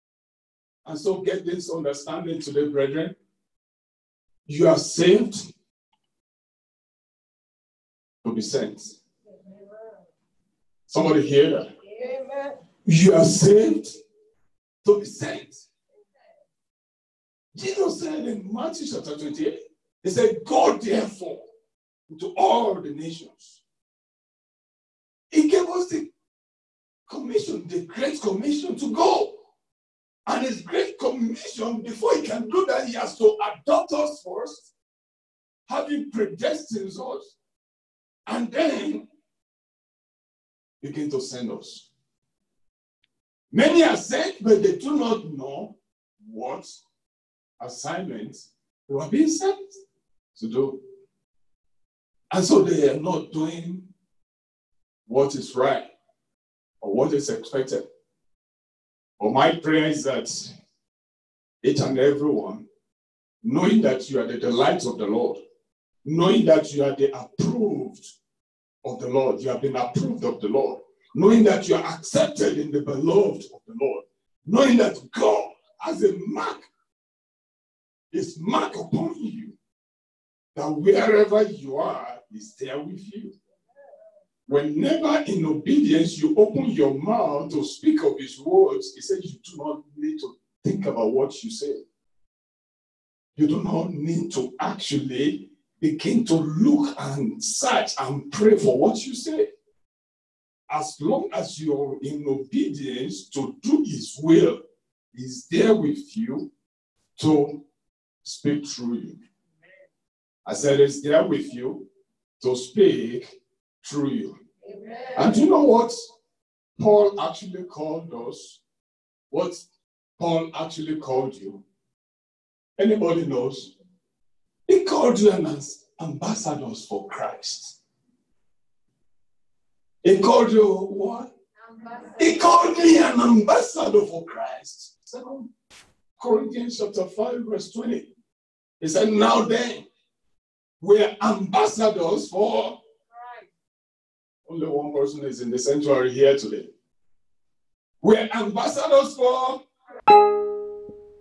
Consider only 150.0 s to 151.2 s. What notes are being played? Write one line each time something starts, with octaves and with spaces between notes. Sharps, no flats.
G#4 G#5 E6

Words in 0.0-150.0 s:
And so get this understanding today, brethren. You are saved to be sent. Somebody hear that? Amen. You are saved to be sent. Jesus said in Matthew chapter 28, he said, Go therefore to all the nations. He gave us the commission, the great commission to go. And his great commission, before he can do that, he has to adopt us first, having predestined us, and then begin to send us. Many are sent, but they do not know what assignment they are being sent to do. And so they are not doing what is right or what is expected. But my prayer is that each and every one, knowing that you are the delight of the Lord, knowing that you are the approved of the Lord, you have been approved of the Lord, knowing that you are accepted in the beloved of the Lord, knowing that God has a mark, his mark upon you, that wherever you are, He's there with you. Whenever in obedience you open your mouth to speak of His words, He says you do not need to think about what you say. You do not need to actually begin to look and search and pray for what you say. As long as you're in obedience to do His will, He's there with you to speak through you. I said, it's there with you to speak through you. Amen. And you know what Paul actually called us? What Paul actually called you? Anybody knows? He called you an ambassadors for Christ. He called you what? He called me an ambassador for Christ. Second Corinthians chapter 5, verse 20. He said, Now then, we're ambassadors for. Only one person is in the sanctuary here today. We're ambassadors for